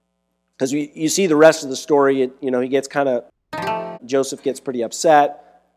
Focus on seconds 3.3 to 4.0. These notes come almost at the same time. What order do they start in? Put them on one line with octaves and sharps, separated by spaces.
D#4 F3 G4 A3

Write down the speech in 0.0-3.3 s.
because you see the rest of the story, it, you know, he gets kind of,